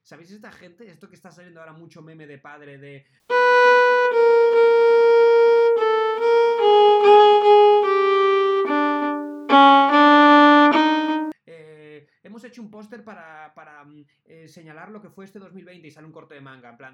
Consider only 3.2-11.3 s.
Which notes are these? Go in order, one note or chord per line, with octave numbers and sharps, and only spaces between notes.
B4
A#4
A#4
A4
A#4
G#4
G#4
G#4
G4
D4
C#4
D4
D#4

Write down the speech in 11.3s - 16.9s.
Eh, hemos hecho un póster para, para eh, señalar lo que fue este 2020 y sale un corte de manga en plan